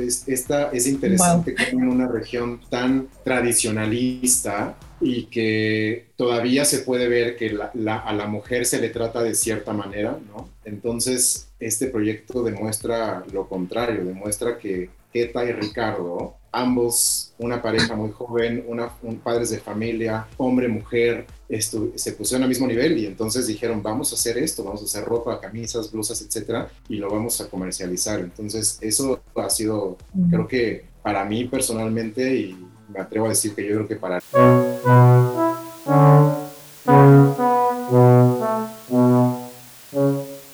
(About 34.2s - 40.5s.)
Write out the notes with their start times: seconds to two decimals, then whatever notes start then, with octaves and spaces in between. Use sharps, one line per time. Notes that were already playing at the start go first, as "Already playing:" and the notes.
34.35 B2 C#5
34.85 B2 B4
35.36 E4
35.87 D3 C#4
36.88 C#3 B3
37.38 B3
37.90 B2
38.40 A3
38.91 B2
39.93 C#3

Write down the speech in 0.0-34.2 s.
esta es interesante wow. que en una región tan tradicionalista y que todavía se puede ver que la, la, a la mujer se le trata de cierta manera, ¿no? Entonces, este proyecto demuestra lo contrario, demuestra que Keta y Ricardo, ambos una pareja muy joven, una, un, padres de familia, hombre, mujer, esto, se pusieron al mismo nivel y entonces dijeron, vamos a hacer esto, vamos a hacer ropa, camisas, blusas, etcétera, y lo vamos a comercializar. Entonces, eso ha sido, creo que para mí personalmente y me atrevo a decir que yo creo que para